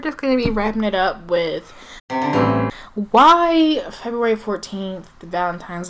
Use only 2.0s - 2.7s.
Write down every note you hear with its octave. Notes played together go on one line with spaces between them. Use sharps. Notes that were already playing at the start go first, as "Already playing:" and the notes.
C3
D3
A1 A2 E3 G3 C4